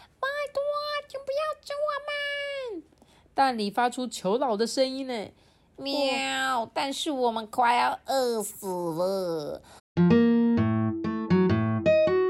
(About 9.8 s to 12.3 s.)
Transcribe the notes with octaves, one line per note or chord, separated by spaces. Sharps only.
F3
A#3
A2
A3
F#3
A2
D#5
F#4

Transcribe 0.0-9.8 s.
：“拜托，请不要救我们！”蛋里发出求饶的声音呢，喵！但是我们快要饿死了，